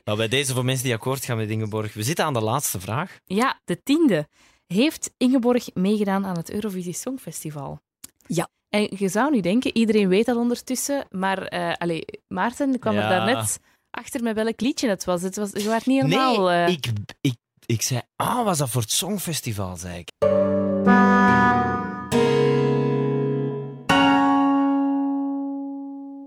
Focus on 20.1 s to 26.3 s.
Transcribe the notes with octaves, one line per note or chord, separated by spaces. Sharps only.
G2 A4 C#5 D5
G3 A#3 B3 B4
F2 B2 A#4
C#3 G#3 A#3 B3 E4
C#4 F#5 A#5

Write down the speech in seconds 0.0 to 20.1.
Nou, bij deze voor mensen die akkoord gaan met Ingeborg. We zitten aan de laatste vraag. Ja, de tiende. Heeft Ingeborg meegedaan aan het Eurovisie Songfestival? Ja. En je zou nu denken, iedereen weet dat ondertussen, maar eh allee, Maarten kwam er Ja. daarnet achter met welk liedje het was. Het was je was niet helemaal... nee, eh, ik, ik, ik zei, ah, was dat voor het Songfestival, zei ik.